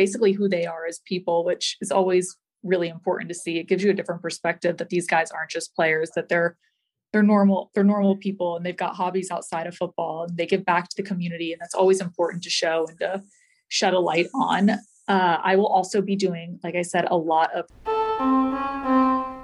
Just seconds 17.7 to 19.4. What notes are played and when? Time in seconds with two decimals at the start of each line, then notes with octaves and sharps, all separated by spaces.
17.86 A4
18.19 C4
18.52 C#4
18.84 C4